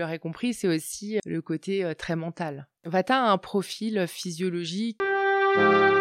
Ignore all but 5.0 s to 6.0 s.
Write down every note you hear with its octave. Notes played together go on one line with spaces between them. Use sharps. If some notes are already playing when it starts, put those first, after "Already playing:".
Already playing: G4
G#2 F3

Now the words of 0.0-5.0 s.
l'aurez compris, c'est aussi le côté euh, très mental. Vata a un profil physiologique